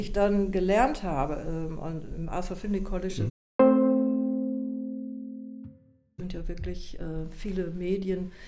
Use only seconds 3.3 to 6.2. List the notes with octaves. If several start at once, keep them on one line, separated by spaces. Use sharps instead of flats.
A3 C4 C5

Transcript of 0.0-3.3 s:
ich dann gelernt habe, ähm, und im Arthur Findlay College mhm.